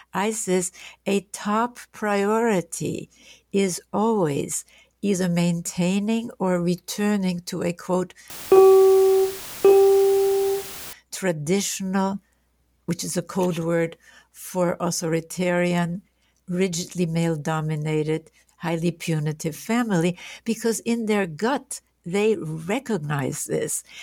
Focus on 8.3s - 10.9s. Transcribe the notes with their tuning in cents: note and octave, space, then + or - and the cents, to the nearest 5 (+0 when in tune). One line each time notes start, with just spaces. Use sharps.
G4 -40
G4 +0